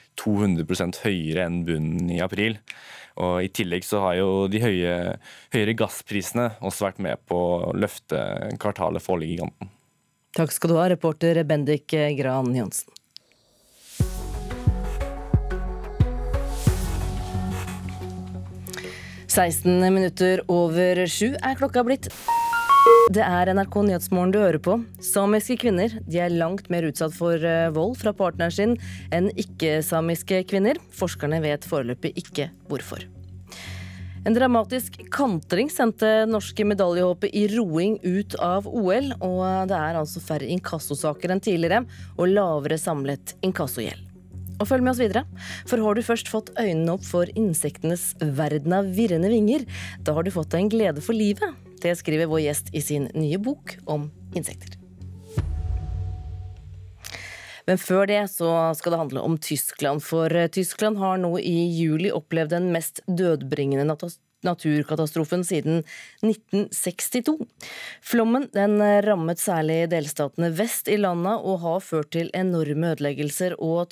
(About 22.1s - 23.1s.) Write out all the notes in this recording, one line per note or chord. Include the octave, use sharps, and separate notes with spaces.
A#5
F6
C#6
A#4